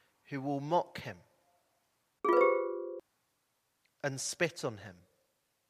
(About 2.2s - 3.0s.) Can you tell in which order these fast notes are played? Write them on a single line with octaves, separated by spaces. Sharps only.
G#4 F4 B4 C5 G4